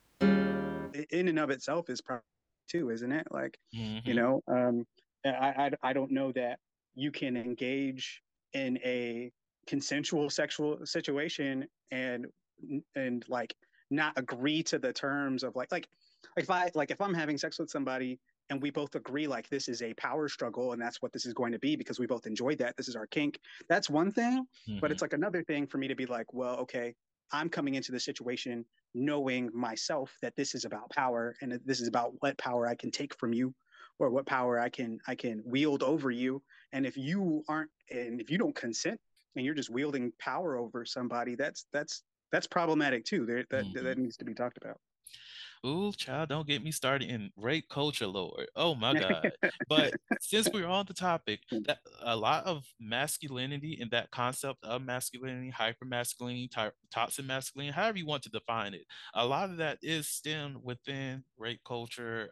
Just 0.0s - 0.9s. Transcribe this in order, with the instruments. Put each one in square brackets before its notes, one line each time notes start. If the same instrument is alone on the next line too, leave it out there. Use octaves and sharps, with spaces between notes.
[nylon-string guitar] D#2 G3 C#4 F4 G#4